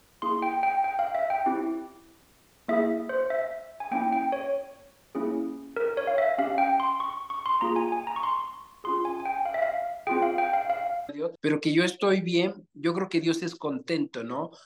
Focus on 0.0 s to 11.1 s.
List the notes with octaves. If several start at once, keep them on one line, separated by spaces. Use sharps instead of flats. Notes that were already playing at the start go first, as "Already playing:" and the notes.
A#3 E4 G#4 C6
G5
G5
G5
F5
E5
G5
C4 E4 G4
A#3 E4 G#4 E5
C5
E5
G#5
A#3 C#4 E4 G5
G5
C#5
A#3 C#4 E4 G#4
A#4
C#5
F5
E5
C#4 G4 F5
G5
C6
C#6
C#6
C6
A#3 F4 G#4 A#5
G#5
G#5
A#5
C#6
C6
C#4 F4 G#4 C6
G#5
G#5
G5
F5
E5
F5
C4 F4 G#4 G5
F5
G5
F5
F5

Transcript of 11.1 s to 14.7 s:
a Dios, pero que yo estoy bien, yo creo que Dios es contento, ¿no?